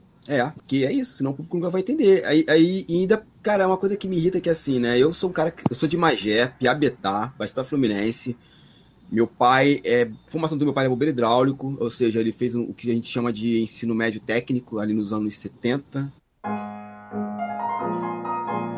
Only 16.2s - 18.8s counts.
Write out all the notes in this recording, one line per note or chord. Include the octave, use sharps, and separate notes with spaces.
G#2 G#3 G#5 C6
G#2 G#3
F5
G#5
A#5
C6
A#2 F3 G#3 A#5 D#6
G#5 C6
A#5 D#6
A#2 F3 G#3 G#5 C6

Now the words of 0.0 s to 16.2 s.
É, que é isso, senão o público nunca vai entender. Aí, aí ainda, cara, é uma coisa que me irrita que é assim, né? Eu sou um cara que. Eu sou de Magé, Piabetá, Baixada Fluminense. Meu pai é. Formação do meu pai é bombeiro hidráulico, ou seja, ele fez o que a gente chama de ensino médio técnico ali nos anos 70.